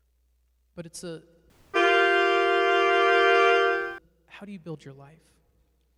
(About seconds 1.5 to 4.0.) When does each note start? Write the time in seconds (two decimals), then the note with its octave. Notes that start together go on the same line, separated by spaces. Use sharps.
1.75 F4 G4 A#4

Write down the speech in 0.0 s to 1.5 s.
but it's a